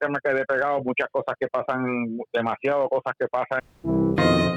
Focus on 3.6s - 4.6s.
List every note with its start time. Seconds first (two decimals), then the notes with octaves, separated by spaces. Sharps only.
3.85 C2 E3 G3
4.18 F2 B2 D#3 F4 C5 D#5